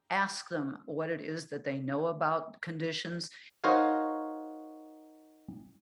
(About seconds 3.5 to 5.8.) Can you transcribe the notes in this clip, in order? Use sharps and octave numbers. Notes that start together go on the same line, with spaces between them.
D#4 F#4 A#4 C5 C#5 F5